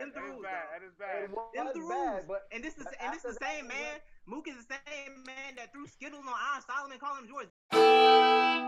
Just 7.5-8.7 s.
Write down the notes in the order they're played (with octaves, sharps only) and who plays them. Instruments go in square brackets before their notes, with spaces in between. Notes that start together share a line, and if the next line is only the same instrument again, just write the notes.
[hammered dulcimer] B3 G4 [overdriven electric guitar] E4 [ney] A4 [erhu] G5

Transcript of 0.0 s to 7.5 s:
Them the That is rules, bad. though. That is bad. Them the rules. but And this is and this is the same man. went- Mook is the same man that threw Skittles on Iron Solomon, calling him George